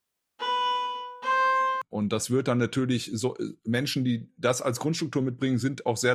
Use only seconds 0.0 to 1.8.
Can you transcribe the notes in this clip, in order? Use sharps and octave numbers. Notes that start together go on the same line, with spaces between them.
B4
C5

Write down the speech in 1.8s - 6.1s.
Und das wird dann natürlich so, Menschen, die das als Grundstruktur mitbringen, sind auch sehr